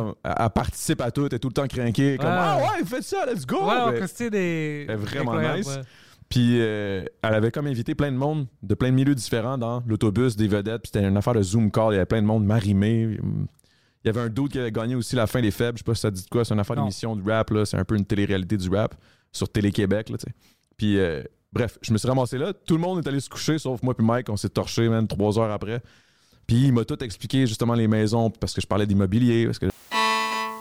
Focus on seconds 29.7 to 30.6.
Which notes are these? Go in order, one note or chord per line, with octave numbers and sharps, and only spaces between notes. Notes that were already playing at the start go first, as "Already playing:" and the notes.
A3 B5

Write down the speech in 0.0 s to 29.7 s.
comme, elle, elle participe à tout elle est tout le temps crinquée comme Ouais. ah ouais faites ça let's go ouais, Mais- Christine est. Elle est vraiment incroyable, nice. Puis euh, elle avait comme invité plein de monde de plein de milieux différents dans l'autobus des vedettes. Puis c'était une affaire de Zoom call. Il y avait plein de monde marimé. Il y avait un doute qui avait gagné aussi la fin des faibles. Je sais pas si ça dit de quoi. C'est une affaire d'émission de rap. là. C'est un peu une télé-réalité du rap sur Télé-Québec. Là. Puis euh, bref, je me suis ramassé là. Tout le monde est allé se coucher sauf moi puis Mike. On s'est torché, même trois heures après. Puis il m'a tout expliqué justement les maisons parce que je parlais d'immobilier, parce que